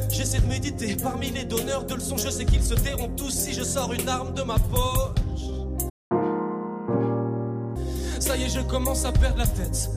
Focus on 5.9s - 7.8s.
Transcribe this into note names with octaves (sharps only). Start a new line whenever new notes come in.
G#2 F3 A#3 F4
A#2 G3 C#4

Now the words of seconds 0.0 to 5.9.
J'essaie de méditer parmi les donneurs de leçons. Je sais qu'ils se tairont tous si je sors une arme de ma poche.